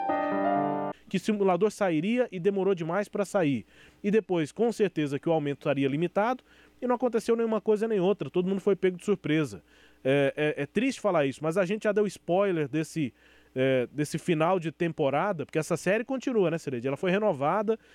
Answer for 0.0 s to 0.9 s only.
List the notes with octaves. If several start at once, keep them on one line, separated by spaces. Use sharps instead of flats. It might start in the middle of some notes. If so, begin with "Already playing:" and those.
Already playing: G5 A5
D4 D#5
G3
F5
D3